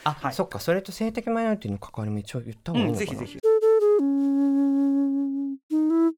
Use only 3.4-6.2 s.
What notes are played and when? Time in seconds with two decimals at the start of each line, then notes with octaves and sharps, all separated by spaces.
3.44 A4
3.61 A4
3.81 G#4
3.99 C#4
5.71 D#4
5.90 E4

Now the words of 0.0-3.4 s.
あ、はい。そっか。それと性的マイノリティの関わりも一応言った方がいいのかな、うんぜひぜひ。